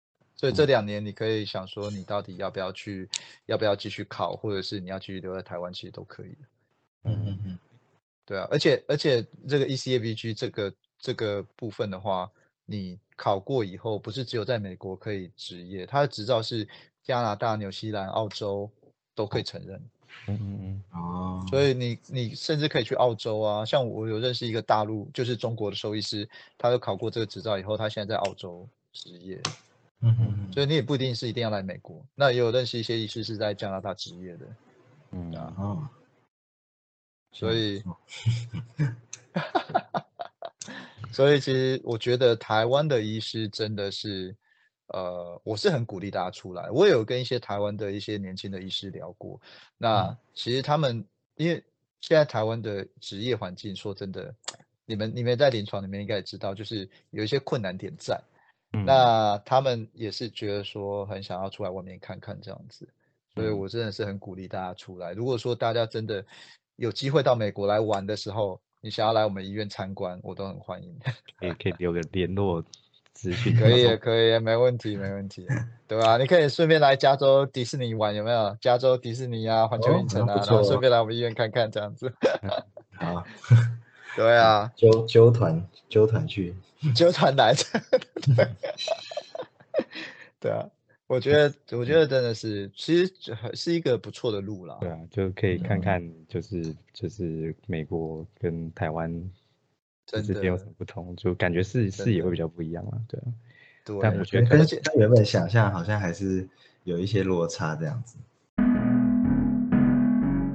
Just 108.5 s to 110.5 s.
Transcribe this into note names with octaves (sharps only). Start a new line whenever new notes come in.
G#3 B3
B1 B2 G#3 B3
F#1 F2 C#3
F#1 F#2 C#3 G#3 B3
F#1 F#2 C#3